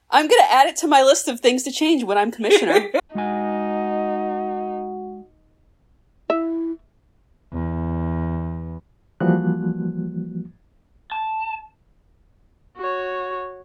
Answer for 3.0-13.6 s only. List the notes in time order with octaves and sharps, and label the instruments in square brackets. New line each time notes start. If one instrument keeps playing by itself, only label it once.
[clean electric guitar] G#3 F#5 G#5 [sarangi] D#4 [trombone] F#4
[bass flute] E4 [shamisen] E5
[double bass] E2
[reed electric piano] E3 F3 G3 A#3 F#4 F#6
[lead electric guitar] A5
[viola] F#4 C#5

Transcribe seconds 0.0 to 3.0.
I'm going to add it to my list of things to change when I'm commissioner.